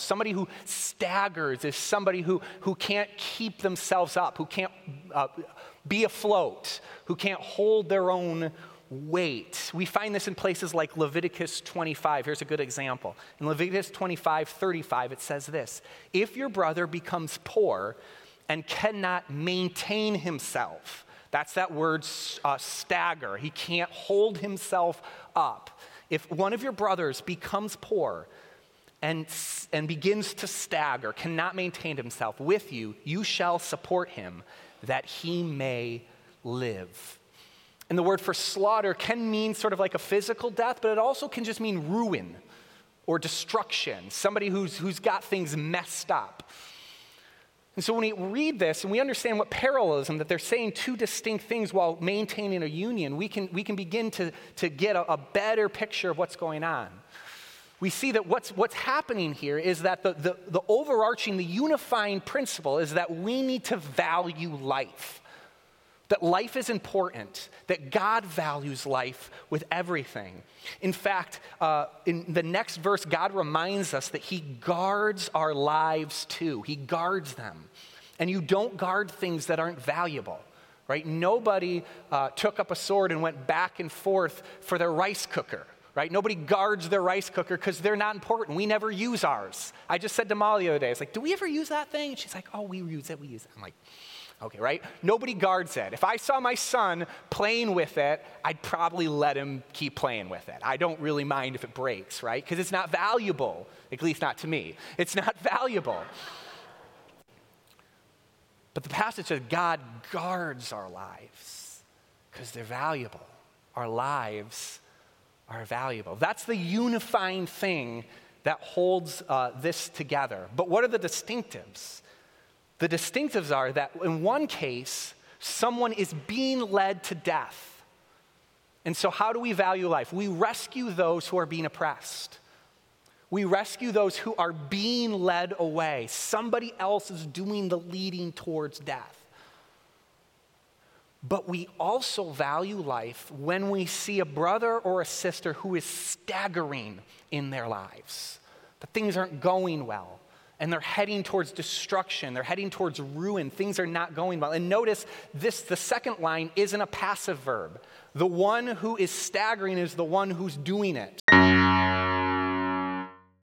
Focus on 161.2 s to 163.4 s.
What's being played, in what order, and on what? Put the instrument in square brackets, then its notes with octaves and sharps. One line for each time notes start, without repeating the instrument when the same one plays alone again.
[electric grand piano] F#2 A#6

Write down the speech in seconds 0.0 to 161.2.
Somebody who staggers is somebody who, who can't keep themselves up, who can't uh, be afloat, who can't hold their own weight. We find this in places like Leviticus 25. Here's a good example. In Leviticus 25, 35, it says this If your brother becomes poor, and cannot maintain himself. That's that word uh, stagger. He can't hold himself up. If one of your brothers becomes poor and, and begins to stagger, cannot maintain himself with you, you shall support him that he may live. And the word for slaughter can mean sort of like a physical death, but it also can just mean ruin or destruction, somebody who's, who's got things messed up. And so when we read this and we understand what parallelism, that they're saying two distinct things while maintaining a union, we can, we can begin to, to get a, a better picture of what's going on. We see that what's, what's happening here is that the, the, the overarching, the unifying principle is that we need to value life that life is important, that God values life with everything. In fact, uh, in the next verse, God reminds us that He guards our lives too. He guards them. And you don't guard things that aren't valuable, right? Nobody uh, took up a sword and went back and forth for their rice cooker. Right? Nobody guards their rice cooker because they're not important. We never use ours. I just said to Molly the other day, I was like, do we ever use that thing? And she's like, oh, we use it, we use it. I'm like, Okay, right? Nobody guards it. If I saw my son playing with it, I'd probably let him keep playing with it. I don't really mind if it breaks, right? Because it's not valuable, at least not to me. It's not valuable. But the passage says God guards our lives because they're valuable. Our lives are valuable. That's the unifying thing that holds uh, this together. But what are the distinctives? The distinctives are that in one case, someone is being led to death. And so, how do we value life? We rescue those who are being oppressed. We rescue those who are being led away. Somebody else is doing the leading towards death. But we also value life when we see a brother or a sister who is staggering in their lives, that things aren't going well and they're heading towards destruction. They're heading towards ruin. Things are not going well. And notice this the second line isn't a passive verb. The one who is staggering is the one who's doing it.